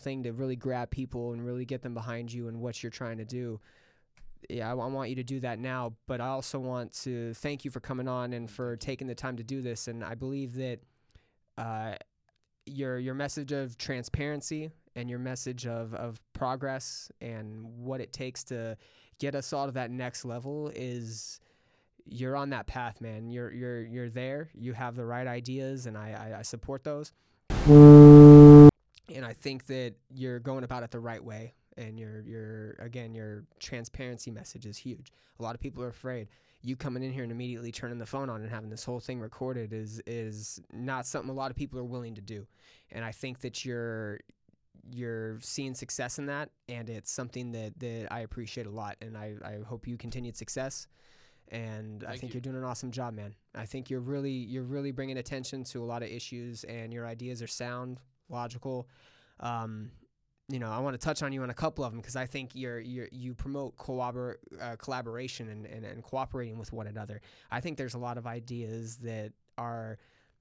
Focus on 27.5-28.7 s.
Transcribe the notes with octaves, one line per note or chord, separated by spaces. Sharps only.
D3